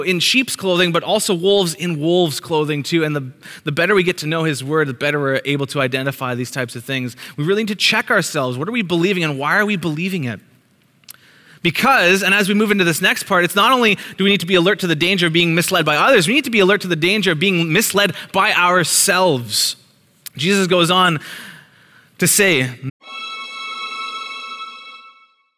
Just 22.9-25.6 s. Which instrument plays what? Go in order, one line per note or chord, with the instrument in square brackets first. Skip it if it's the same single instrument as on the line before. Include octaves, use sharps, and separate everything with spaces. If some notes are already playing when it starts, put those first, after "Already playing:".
[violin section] C#6 E6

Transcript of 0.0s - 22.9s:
in sheep's clothing, but also wolves in wolves' clothing too. And the, the better we get to know his word, the better we're able to identify these types of things. We really need to check ourselves. What are we believing and why are we believing it? Because, and as we move into this next part, it's not only do we need to be alert to the danger of being misled by others, we need to be alert to the danger of being misled by ourselves. Jesus goes on to say,